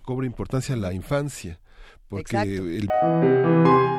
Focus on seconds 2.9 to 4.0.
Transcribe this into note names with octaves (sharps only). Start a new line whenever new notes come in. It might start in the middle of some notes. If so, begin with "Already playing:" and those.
Already playing: D#5 F#5
E3
C3
E3
C3 G#5 C6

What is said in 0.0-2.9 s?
cobra importancia la infancia, porque el